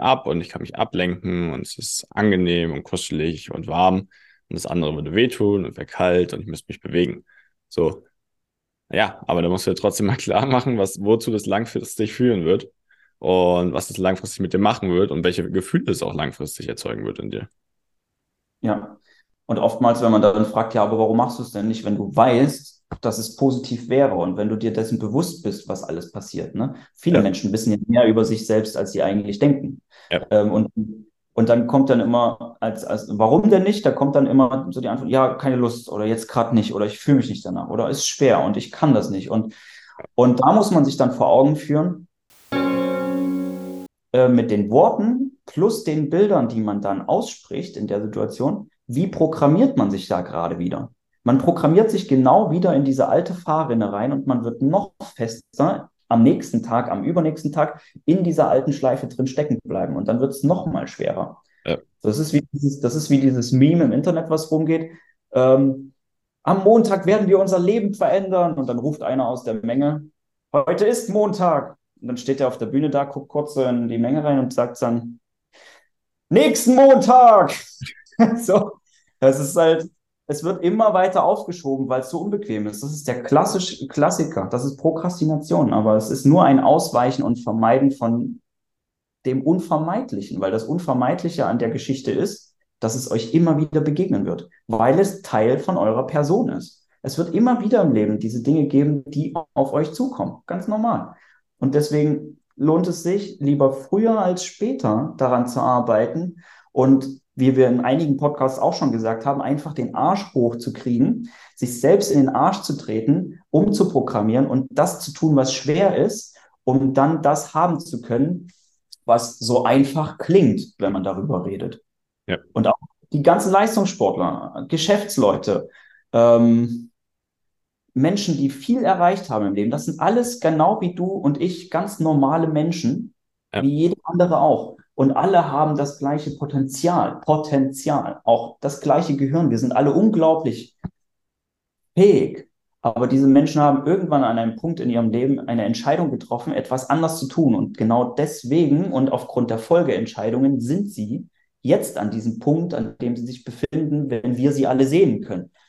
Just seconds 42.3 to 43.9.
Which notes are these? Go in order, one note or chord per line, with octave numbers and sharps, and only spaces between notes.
F#2 C4 C#4